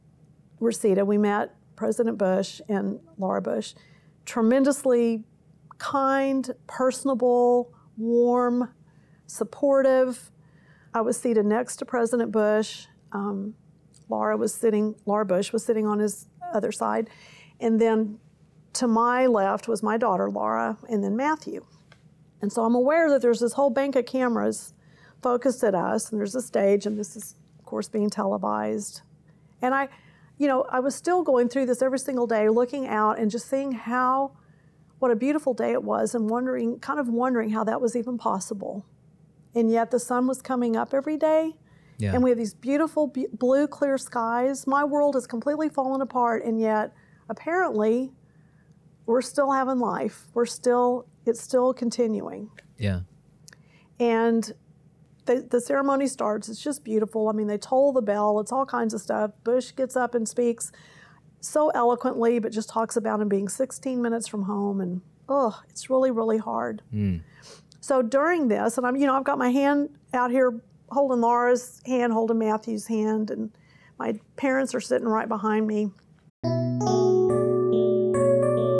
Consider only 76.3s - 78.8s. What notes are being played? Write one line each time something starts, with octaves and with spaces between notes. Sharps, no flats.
B2 E4
G#4
A3 F#4
B2 D5
A3
B2 C#5
D5
A3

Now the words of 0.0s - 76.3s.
we're seated, we met President Bush and Laura Bush. Tremendously kind, personable, warm, supportive. I was seated next to President Bush. Um, Laura was sitting, Laura Bush was sitting on his other side. And then to my left was my daughter, Laura, and then Matthew. And so I'm aware that there's this whole bank of cameras focused at us, and there's a stage, and this is, of course, being televised. And I, you know, I was still going through this every single day, looking out and just seeing how, what a beautiful day it was, and wondering, kind of wondering how that was even possible. And yet the sun was coming up every day, Yeah. and we have these beautiful b- blue, clear skies. My world has completely fallen apart, and yet apparently we're still having life. We're still, it's still continuing. Yeah. And the, the ceremony starts. It's just beautiful. I mean, they toll the bell, it's all kinds of stuff. Bush gets up and speaks so eloquently, but just talks about him being 16 minutes from home. And oh, it's really, really hard. Hmm. So during this, and I'm, you know, I've got my hand out here holding Laura's hand, holding Matthew's hand, and my parents are sitting right behind me